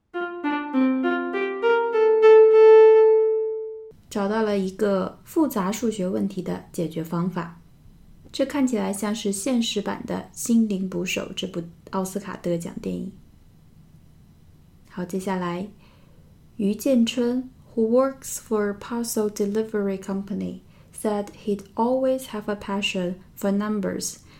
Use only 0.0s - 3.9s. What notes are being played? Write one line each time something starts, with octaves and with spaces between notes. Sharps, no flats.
F4
D4
C4
F4
G4
A#4
A4
A4
A4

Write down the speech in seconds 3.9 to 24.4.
找到了一个复杂数学问题的解决方法，这看起来像是现实版的《心灵捕手》这部奥斯卡得奖电影。好，接下来，于建春，who works for a parcel delivery company, said he'd always have a passion for numbers